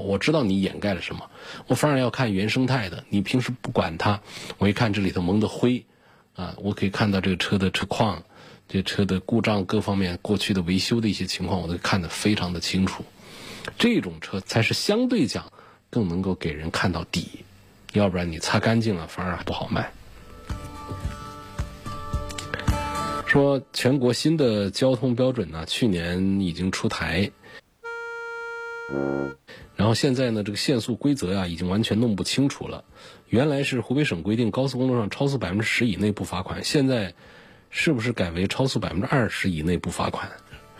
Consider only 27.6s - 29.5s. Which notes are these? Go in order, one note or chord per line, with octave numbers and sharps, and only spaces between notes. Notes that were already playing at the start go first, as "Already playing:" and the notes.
A#4
C#2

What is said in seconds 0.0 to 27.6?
我知道你掩盖了什么，我反而要看原生态的。你平时不管它，我一看这里头蒙的灰，啊，我可以看到这个车的车况，这车的故障各方面过去的维修的一些情况，我都看得非常的清楚。这种车才是相对讲更能够给人看到底，要不然你擦干净了反而不好卖。说全国新的交通标准呢，去年已经出台，